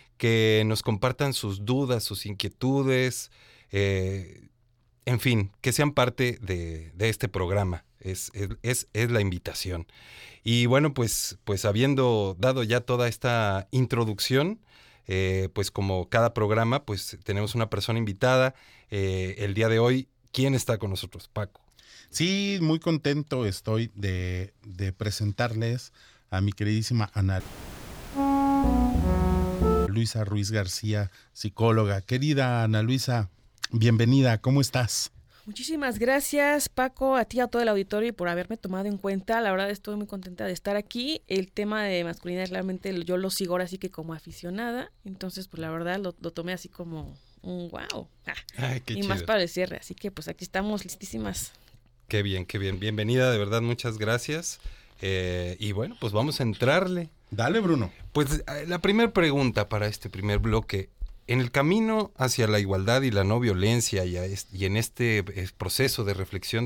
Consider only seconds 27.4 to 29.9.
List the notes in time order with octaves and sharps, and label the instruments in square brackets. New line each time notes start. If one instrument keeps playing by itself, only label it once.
[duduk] C#4
[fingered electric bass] A#1 [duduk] B3
[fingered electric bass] A#1 D#2 E3 [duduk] F#3
[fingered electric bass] C#2 F3 A#3 [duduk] A4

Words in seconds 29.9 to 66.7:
Luisa Ruiz García, psicóloga. Querida Ana Luisa, bienvenida, ¿cómo estás? Muchísimas gracias, Paco, a ti, a todo el auditorio y por haberme tomado en cuenta. La verdad estoy muy contenta de estar aquí. El tema de masculinidad realmente yo lo sigo ahora sí que como aficionada. Entonces, pues la verdad lo, lo tomé así como un wow. Ah, Ay, y chido. más para el cierre. Así que pues aquí estamos listísimas. Qué bien, qué bien. Bienvenida, de verdad, muchas gracias. Eh, y bueno, pues vamos a entrarle. Dale, Bruno. Pues la primera pregunta para este primer bloque. En el camino hacia la igualdad y la no violencia y, este, y en este proceso de reflexión